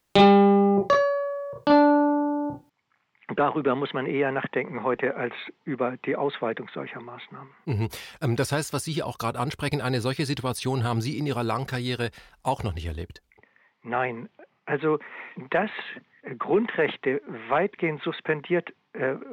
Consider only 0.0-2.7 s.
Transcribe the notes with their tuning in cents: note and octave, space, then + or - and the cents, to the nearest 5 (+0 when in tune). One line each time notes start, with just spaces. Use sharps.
G3 +35
C#5 +35
D4 -10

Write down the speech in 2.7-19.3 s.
Darüber muss man eher nachdenken heute als über die Ausweitung solcher Maßnahmen. Mhm. Ähm, das heißt, was Sie hier auch gerade ansprechen, eine solche Situation haben Sie in Ihrer langen Karriere auch noch nicht erlebt? Nein, also dass Grundrechte weitgehend suspendiert äh,